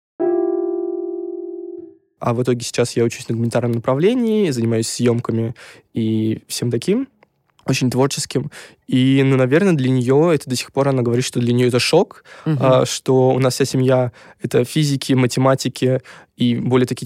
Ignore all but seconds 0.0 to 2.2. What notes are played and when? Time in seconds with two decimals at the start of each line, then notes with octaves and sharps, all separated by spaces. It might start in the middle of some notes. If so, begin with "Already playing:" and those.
0.20 E4 F4 G4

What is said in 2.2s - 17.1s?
а в итоге сейчас я учусь на гуманитарном направлении, занимаюсь съемками и всем таким очень творческим. И, ну, наверное, для нее это до сих пор она говорит, что для нее это шок, мгм. а, что у нас вся семья это физики, математики и более такие